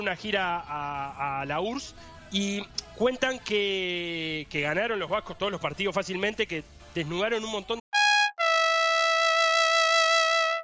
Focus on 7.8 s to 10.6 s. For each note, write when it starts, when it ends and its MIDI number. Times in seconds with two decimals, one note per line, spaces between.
7.94 8.26 80
8.41 10.58 76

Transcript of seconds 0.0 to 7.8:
una gira a, a la URSS y cuentan que, que ganaron los vascos todos los partidos fácilmente, que desnudaron un montón